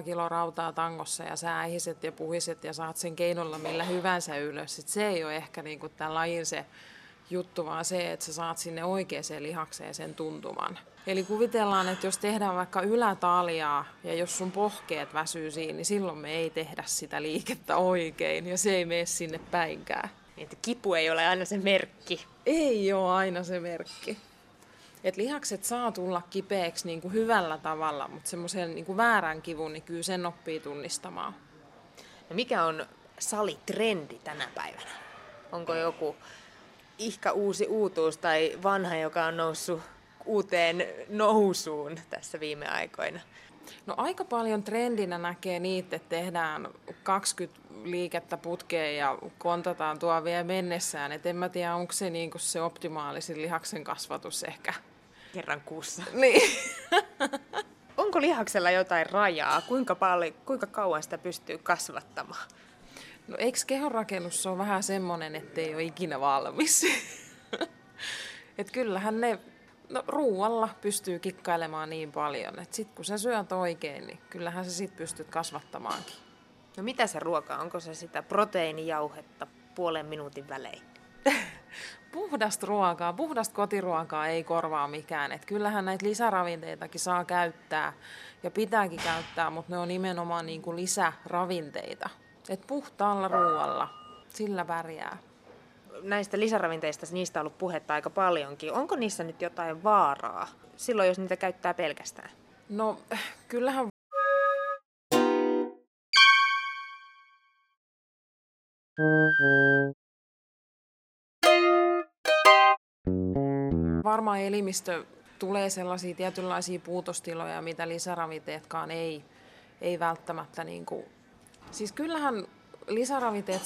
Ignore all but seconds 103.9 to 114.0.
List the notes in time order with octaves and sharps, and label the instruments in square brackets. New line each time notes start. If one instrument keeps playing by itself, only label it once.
[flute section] C#5 D#6
[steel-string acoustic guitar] B3 D#4 F4 G4
[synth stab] C#6 G6 C#7 D7
[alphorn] D#3 [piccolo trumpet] G6
[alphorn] C#3
[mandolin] F4 D#5
D#5 G5
G4 D#5 C6
[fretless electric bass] F#2
C#3
E2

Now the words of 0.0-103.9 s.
kiloa rautaa tangossa ja sä ähiset ja puhiset ja saat sen keinolla millä hyvänsä ylös, sit se ei ole ehkä niinku tämän lajin se juttu, vaan se, että sä saat sinne oikeaan lihakseen sen tuntuman. Eli kuvitellaan, että jos tehdään vaikka ylätaljaa ja jos sun pohkeet väsyy siinä, niin silloin me ei tehdä sitä liikettä oikein ja se ei mene sinne päinkään. Niin, että kipu ei ole aina se merkki. Ei ole aina se merkki. Et lihakset saa tulla kipeäksi niin kuin hyvällä tavalla, mutta semmoisen niin kuin väärän kivun, niin kyllä sen oppii tunnistamaan. No mikä on salitrendi tänä päivänä? Onko joku ihka uusi uutuus tai vanha, joka on noussut uuteen nousuun tässä viime aikoina? No aika paljon trendinä näkee niitä, että tehdään 20 liikettä putkeen ja kontataan tuo vielä mennessään. Et en mä tiedä, onko se niinku se optimaalisin lihaksen kasvatus ehkä. Kerran kuussa. Niin. onko lihaksella jotain rajaa? Kuinka, paljon, kuinka kauan sitä pystyy kasvattamaan? No eikö kehonrakennus on vähän semmoinen, ettei ole ikinä valmis? Et kyllähän ne No ruualla pystyy kikkailemaan niin paljon, että sit kun sä syöt oikein, niin kyllähän sä sit pystyt kasvattamaankin. No mitä se ruoka Onko se sitä proteiinijauhetta puolen minuutin välein? puhdasta ruokaa, puhdasta kotiruokaa ei korvaa mikään. Et kyllähän näitä lisäravinteitakin saa käyttää ja pitääkin käyttää, mutta ne on nimenomaan niin kuin lisäravinteita. Et puhtaalla ruoalla, sillä pärjää näistä lisäravinteista, niistä on ollut puhetta aika paljonkin. Onko niissä nyt jotain vaaraa silloin, jos niitä käyttää pelkästään? No kyllähän